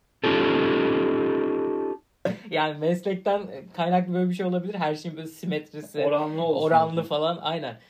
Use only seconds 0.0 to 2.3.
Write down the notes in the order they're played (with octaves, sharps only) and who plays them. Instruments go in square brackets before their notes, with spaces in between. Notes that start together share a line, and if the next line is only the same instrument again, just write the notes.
[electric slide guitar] C#4 D#4 F4 G4 A4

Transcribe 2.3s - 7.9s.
yani meslekten kaynaklı böyle bir şey olabilir. Her şeyin böyle simetrisi, Oranlı olsun. oranlı falan aynen.